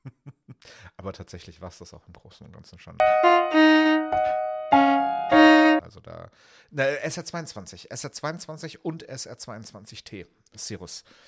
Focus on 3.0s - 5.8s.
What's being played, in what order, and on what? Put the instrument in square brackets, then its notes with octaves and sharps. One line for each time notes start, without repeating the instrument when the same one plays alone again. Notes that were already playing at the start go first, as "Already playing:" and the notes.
Already playing: [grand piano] D#5 F#5
[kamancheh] F4
D#4
[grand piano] D#5 F#5
[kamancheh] C#4 [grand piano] F5 G#5
[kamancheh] D#4 [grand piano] C#5 F5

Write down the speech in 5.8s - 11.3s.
Also da. Na, SR22, SR22 und SR22T, Cirrus,